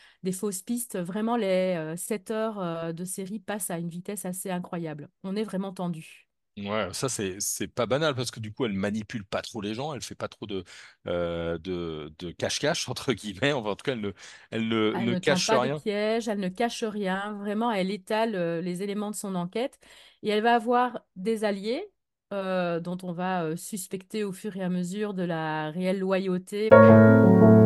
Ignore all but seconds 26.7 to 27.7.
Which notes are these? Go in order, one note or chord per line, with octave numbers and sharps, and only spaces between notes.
A2 A#4 C#5
A2
C4
F#3
A2